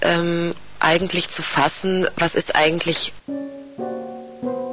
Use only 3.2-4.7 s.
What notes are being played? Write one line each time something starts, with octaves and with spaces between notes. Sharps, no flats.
C#4 D5
A#3 F#4 G4 C5 D5
B3 B4 C5